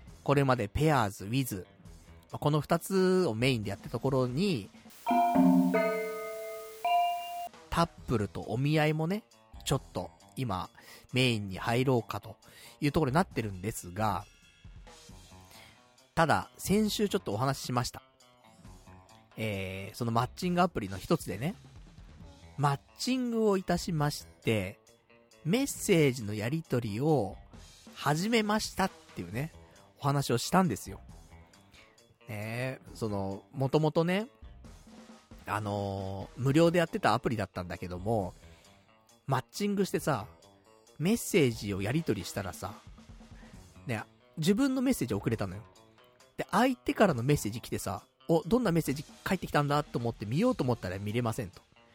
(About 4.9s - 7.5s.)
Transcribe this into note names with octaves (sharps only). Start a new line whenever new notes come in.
B3 F5 A#5
F3 F#3 C4
A4 E5 D#6 C7
F5 F7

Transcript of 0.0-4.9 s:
これまでペアーズ、ウィズ、まあ、この二つをメインでやったところに、